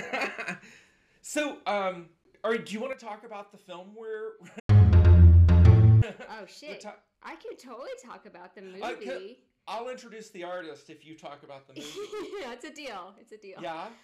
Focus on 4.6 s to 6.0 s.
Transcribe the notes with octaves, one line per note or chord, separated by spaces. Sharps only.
G#2
F2
F2
F2
E2
F2
F2
A2